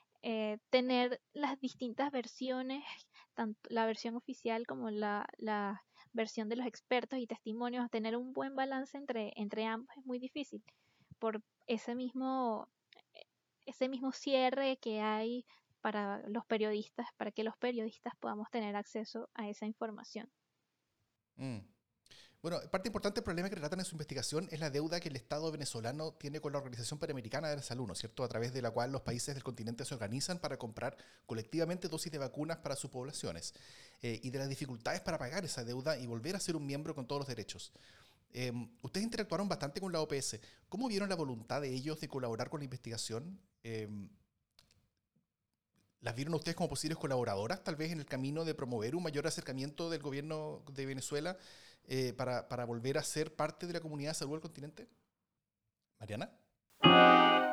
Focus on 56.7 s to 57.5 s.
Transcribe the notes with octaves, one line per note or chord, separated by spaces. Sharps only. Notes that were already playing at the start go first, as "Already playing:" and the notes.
F3 C4 C#4 D#4 G4 G#4 F#5